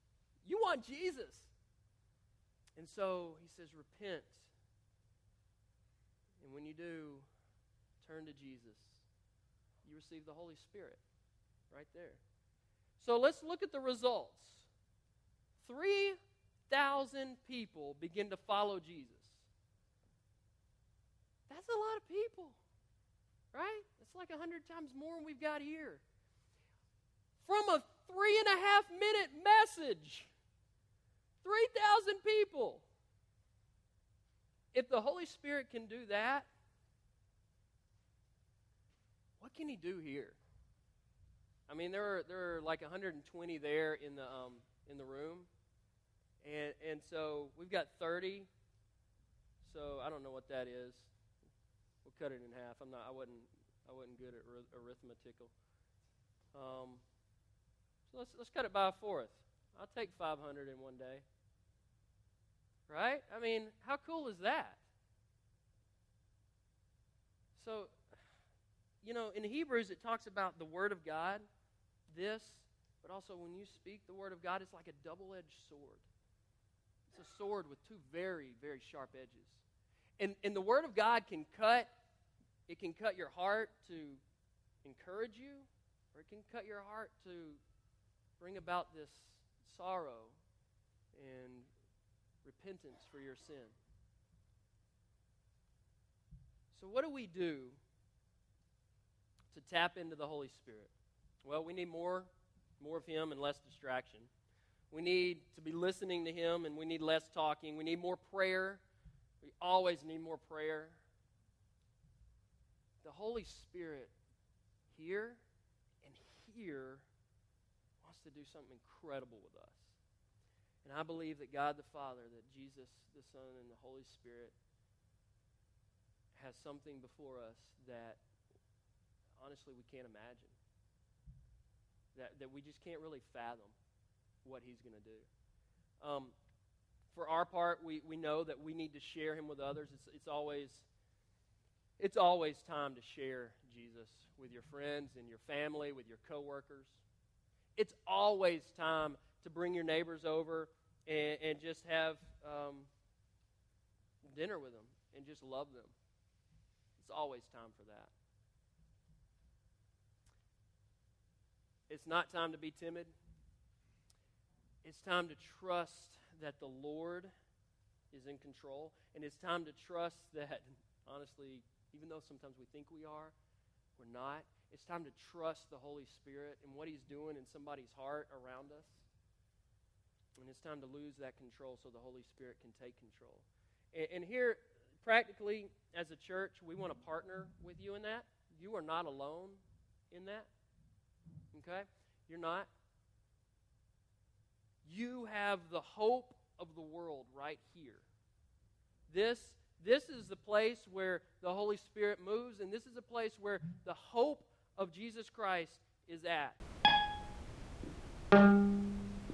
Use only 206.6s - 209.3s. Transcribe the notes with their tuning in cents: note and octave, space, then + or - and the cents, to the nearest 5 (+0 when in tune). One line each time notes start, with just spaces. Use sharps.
G#5 +5
G3 +40